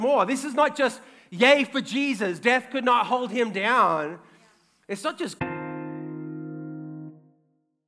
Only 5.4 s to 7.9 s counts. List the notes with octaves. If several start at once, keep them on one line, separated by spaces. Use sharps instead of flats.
D#3 C4 F4 C5 A5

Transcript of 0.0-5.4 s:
more. This is not just yay for Jesus, death could not hold him down. It's not just